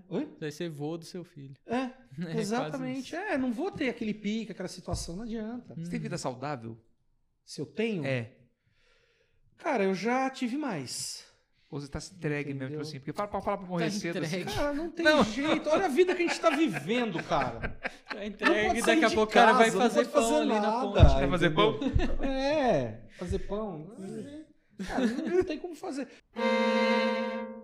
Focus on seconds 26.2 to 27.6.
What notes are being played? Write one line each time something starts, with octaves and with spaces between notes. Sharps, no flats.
A3 A#3 C5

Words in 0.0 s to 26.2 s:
Oi? Você vai ser vô do seu filho. É, É exatamente. É, não vou ter aquele pique, aquela situação, não adianta. Você tem vida saudável? Se eu tenho, É. cara, eu já tive mais. Ou você tá se entregue mesmo, tipo Entendeu? assim? Porque fala pra falar pra morrer Tá cedo assim. Cara, não tem Não. jeito. Olha a vida que a gente tá vivendo, cara. Tá Não entregue, daqui a pouco o cara vai não fazer pão ali na nada, ponte. Vai fazer entendeu? pão? É, fazer pão. Cara, não, não tem como fazer.